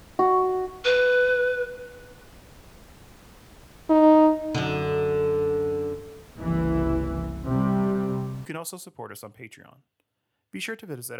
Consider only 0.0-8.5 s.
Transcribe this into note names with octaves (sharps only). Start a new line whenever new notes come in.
F#4
B4
D#4
F#2 D3
F#1 C2 E3
C3 G3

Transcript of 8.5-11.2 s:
can also support us on Patreon. Be sure to visit